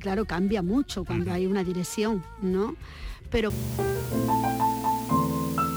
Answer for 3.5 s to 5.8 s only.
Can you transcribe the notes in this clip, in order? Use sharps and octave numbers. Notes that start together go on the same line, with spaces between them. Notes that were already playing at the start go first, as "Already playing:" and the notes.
Already playing: E1 D2 D3 G3
G4
A#4
A#1 A#2 A3 C4 E4 C5
A5
G5
A5
A5
E2 D3 A3 C4 C6
E6